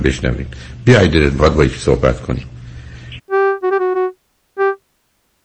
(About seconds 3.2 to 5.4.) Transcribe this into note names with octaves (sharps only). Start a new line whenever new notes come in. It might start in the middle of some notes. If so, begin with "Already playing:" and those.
G4
F#4
G4
F#4
F#4
G4